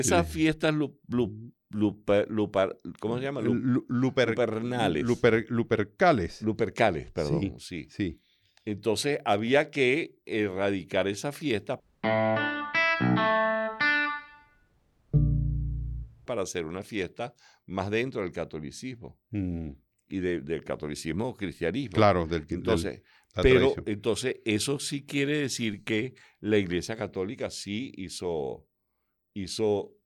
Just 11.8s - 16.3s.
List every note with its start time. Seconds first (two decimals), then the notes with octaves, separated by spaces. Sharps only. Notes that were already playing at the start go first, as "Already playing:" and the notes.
12.04 A2
12.36 D4
12.75 E4
13.01 B1
13.17 A3
13.81 D4
15.13 A#1 D3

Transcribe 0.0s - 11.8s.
esas fiestas ¿cómo se llama? lupernales. lupercales. Lupercales, perdón, sí. sí. Entonces había que erradicar esa fiesta